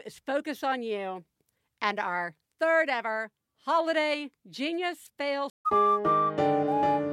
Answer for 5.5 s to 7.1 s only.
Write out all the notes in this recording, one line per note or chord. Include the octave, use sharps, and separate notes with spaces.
D#6
G#3 G#4 D6
D#3 D#4 D6
D3 D4 G5
G5
G#5
D3 D4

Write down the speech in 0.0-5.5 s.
is focus on you and our third ever holiday genius fail